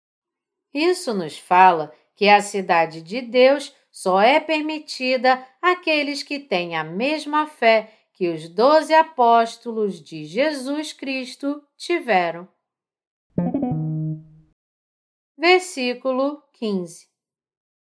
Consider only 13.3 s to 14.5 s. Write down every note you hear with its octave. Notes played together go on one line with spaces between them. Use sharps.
F3
B3
C#4
B3
D#3